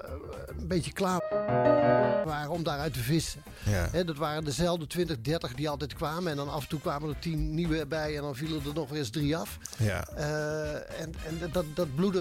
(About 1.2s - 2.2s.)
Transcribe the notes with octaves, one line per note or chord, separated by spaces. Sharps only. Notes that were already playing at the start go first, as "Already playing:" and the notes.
Already playing: D#5
G#3 D#5
B2 F5
D4 D#5
F5
B2
D#5
G#3
D5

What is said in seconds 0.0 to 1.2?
een beetje klaar